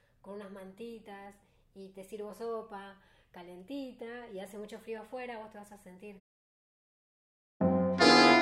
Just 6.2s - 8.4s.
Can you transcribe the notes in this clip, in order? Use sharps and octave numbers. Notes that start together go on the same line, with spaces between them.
F#2 C4
D#2 B3 D4 E4 F4 G#4 A#4 F5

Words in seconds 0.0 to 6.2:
con unas mantitas, y te sirvo sopa calentita, y hace mucho frío afuera, vos te vas a sentir